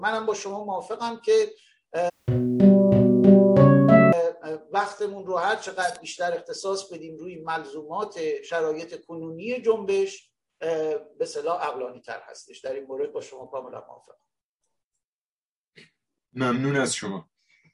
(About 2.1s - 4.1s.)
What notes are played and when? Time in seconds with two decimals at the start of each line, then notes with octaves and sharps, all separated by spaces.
2.28 B2
2.60 G3
2.92 B2
3.24 G3
3.56 C#3 C#5
3.89 F#3 A3 E5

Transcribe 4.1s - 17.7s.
وقتمون رو هر چقدر بیشتر اختصاص بدیم روی ملزومات شرایط کنونی جنبش به صلاح عقلانی تر هستش. در این مورد با شما کاملا موافقم. ممنون از شما.